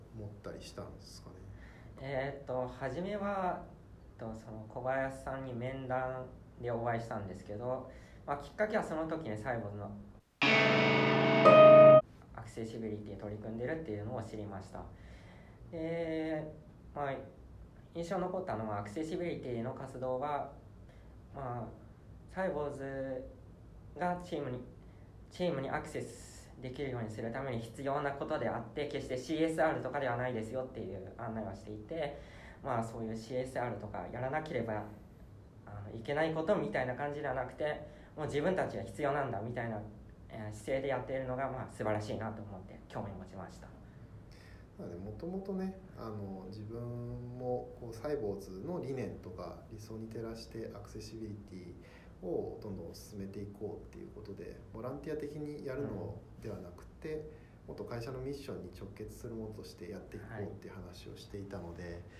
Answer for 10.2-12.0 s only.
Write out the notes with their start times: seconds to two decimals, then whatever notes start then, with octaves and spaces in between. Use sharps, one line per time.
10.43 C#3 A3
11.45 D#5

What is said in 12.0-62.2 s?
アクセシビリティ取り組んでるっていうのを知りました。で、まあ、印象残ったのはアクセシビリティの活動は、まあ、サイボーズがチームに チームにアクセスできるようにするために必要なことであって決して CSR とかではないですよっていう案内をしていて、まあ、そういう CSR とかやらなければ あのいけないことみたいな感じではなくてもう自分たちが必要なんだみたいな姿勢でやっているのがまあ素晴らしいなと思って興味を持ちました。もともとねあの自分もこうサイボーズの理念とか理想に照らしてアクセシビリティをどんどん進めていこうっていうことでボランティア的にやるのではなくて、うん、もっと会社のミッションに直結するものとしてやっていこうっていう話をしていたので、はい、ま